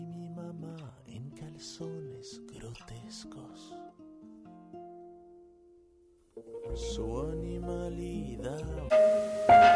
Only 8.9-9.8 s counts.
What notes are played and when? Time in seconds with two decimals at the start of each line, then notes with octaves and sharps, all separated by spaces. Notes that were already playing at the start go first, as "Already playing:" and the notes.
Already playing: D#5
9.49 F5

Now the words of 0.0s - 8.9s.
mi mamá en calzones grotescos. Su animalidad